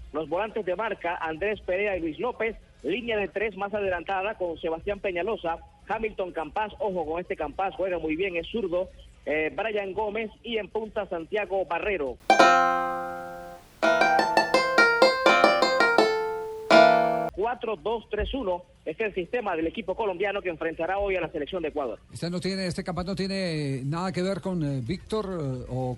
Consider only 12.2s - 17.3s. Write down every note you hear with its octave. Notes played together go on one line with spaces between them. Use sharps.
G5
F3 C4
E3 A#3
G5
A5
A5
C5
A#4
C5
F3 C4 D5
D5
C5
A#4
A4
E3 A#3 D4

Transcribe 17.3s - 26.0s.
4-2-3-1. Este es el sistema del equipo colombiano que enfrentará hoy a la selección de Ecuador. Este no tiene, este campeón no tiene nada que ver con eh, Víctor eh, o